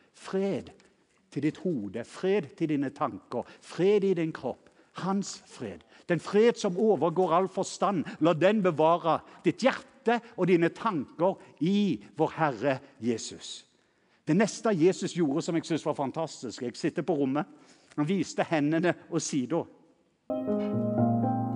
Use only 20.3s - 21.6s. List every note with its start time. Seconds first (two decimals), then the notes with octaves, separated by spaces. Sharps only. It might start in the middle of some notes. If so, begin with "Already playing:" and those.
Already playing: C4 D#5
20.47 G#3
20.73 A#2
20.98 A#2 F5
21.23 C4 G5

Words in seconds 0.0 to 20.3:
Fred til ditt hode, fred til dine tanker, fred i din kropp. Hans fred. Den fred som overgår all forstand. La den bevare ditt hjerte og dine tanker i vår Herre Jesus. Det neste Jesus gjorde som jeg synes var fantastisk Jeg sitter på rommet. Han viste hendene og sida.